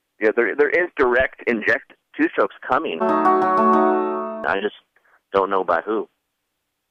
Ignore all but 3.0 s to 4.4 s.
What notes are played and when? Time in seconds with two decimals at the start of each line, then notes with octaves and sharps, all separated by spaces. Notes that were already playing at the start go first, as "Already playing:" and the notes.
Already playing: F#3 A3
3.09 D#4
3.25 F#4
3.42 F#3
3.57 A3
3.73 D#4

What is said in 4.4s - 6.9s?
I just don't know by who.